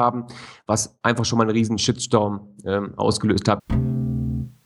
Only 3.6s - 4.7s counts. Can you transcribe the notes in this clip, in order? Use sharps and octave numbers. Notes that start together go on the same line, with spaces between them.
D2 C3